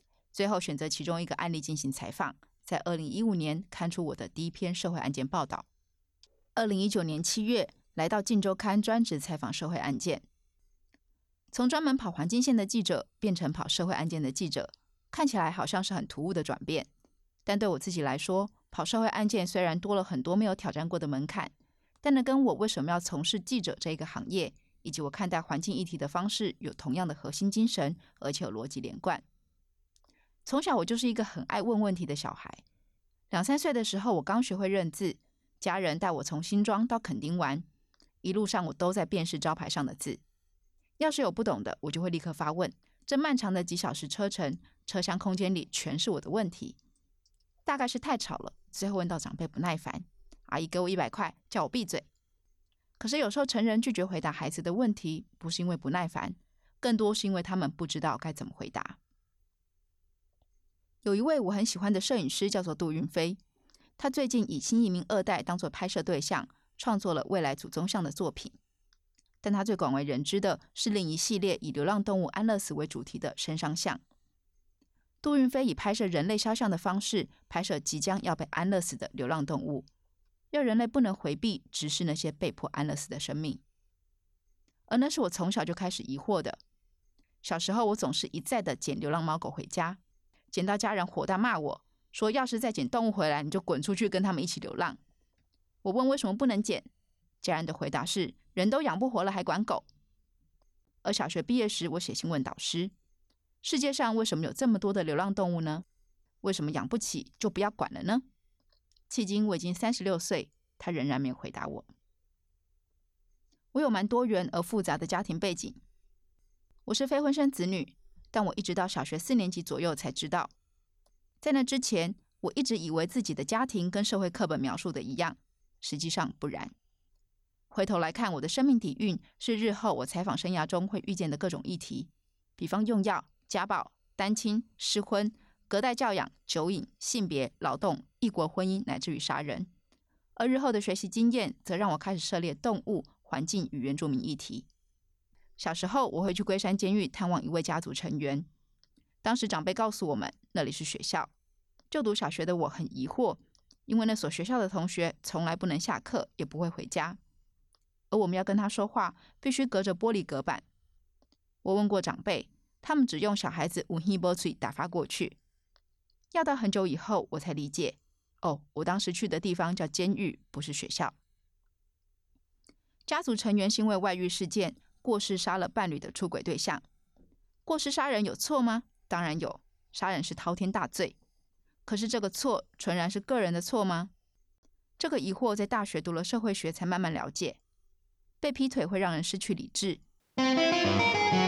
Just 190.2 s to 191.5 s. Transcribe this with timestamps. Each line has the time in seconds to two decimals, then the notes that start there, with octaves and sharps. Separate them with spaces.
190.38 C4
190.57 E4
190.72 F4
190.84 G2
190.99 A#4
191.14 G#4
191.33 F#3